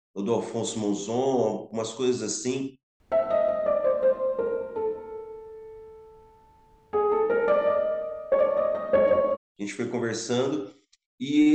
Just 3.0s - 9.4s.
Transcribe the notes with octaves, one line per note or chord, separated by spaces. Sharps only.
E5
D#5
D#5
D5
C5
C5
A#4
A4
G#4
A4
A#4
D5
D#5
C#5
D5
D#5
D#5
C#5
C#5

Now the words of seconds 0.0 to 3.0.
ou do Alfonso Monzon, umas coisas assim.